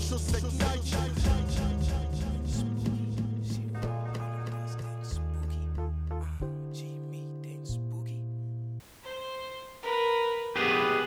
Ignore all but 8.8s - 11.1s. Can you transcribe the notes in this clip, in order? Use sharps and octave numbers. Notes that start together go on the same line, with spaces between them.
C5
A#4 B4
B3 G4 G#4 B4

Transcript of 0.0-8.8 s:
chaussettes